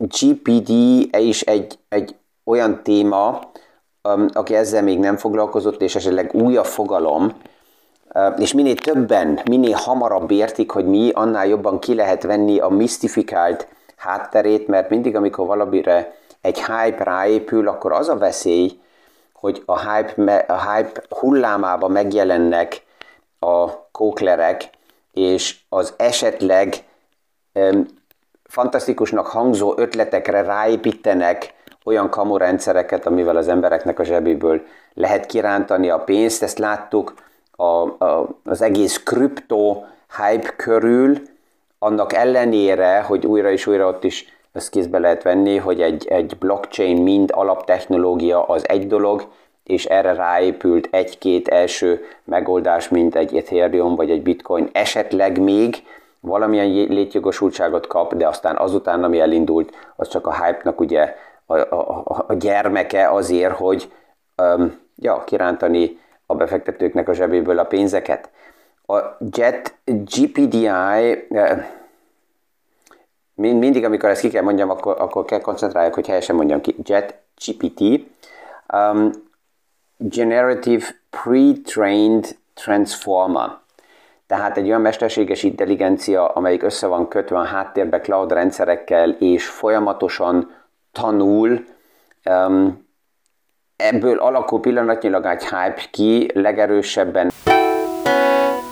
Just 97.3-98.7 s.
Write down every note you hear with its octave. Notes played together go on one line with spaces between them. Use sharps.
E4 F#4 A4 G5
B3 C#4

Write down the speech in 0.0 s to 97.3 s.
GPD is egy, egy olyan téma, um, aki ezzel még nem foglalkozott, és esetleg újabb fogalom, és minél többen, minél hamarabb értik, hogy mi, annál jobban ki lehet venni a misztifikált hátterét, mert mindig, amikor valamire egy hype ráépül, akkor az a veszély, hogy a hype, a hype hullámába megjelennek a kóklerek, és az esetleg um, fantasztikusnak hangzó ötletekre ráépítenek olyan kamorendszereket, amivel az embereknek a zsebéből lehet kirántani a pénzt. Ezt láttuk a, a, az egész kripto hype körül, annak ellenére, hogy újra és újra ott is ezt kézbe lehet venni, hogy egy, egy blockchain mind alaptechnológia az egy dolog, és erre ráépült egy-két első megoldás, mint egy Ethereum vagy egy Bitcoin, esetleg még valamilyen létjogosultságot kap, de aztán azután, ami elindult, az csak a hype-nak ugye a, a, a gyermeke azért, hogy um, ja, kirántani a befektetőknek a zsebéből a pénzeket. A JET GPDI eh, mindig, amikor ezt ki kell mondjam, akkor, akkor kell koncentráljak, hogy helyesen mondjam ki. JET GPT um, Generative Pre-trained Transformer. Tehát egy olyan mesterséges intelligencia, amelyik össze van kötve a háttérbe cloud rendszerekkel, és folyamatosan tanul, um, ebből alakul pillanatnyilag egy hype ki, legerősebben